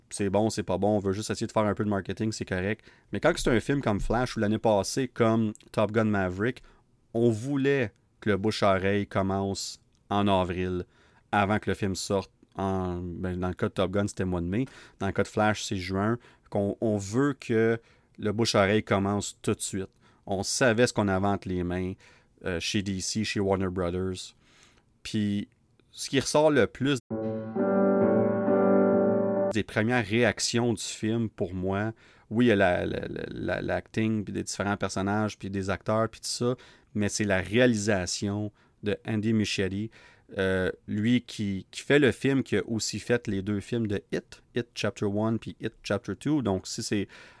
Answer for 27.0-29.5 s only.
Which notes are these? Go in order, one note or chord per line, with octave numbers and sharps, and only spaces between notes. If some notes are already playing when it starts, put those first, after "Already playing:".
A2
G3 B3 D4
A2
G3 B3 D4
A2
D4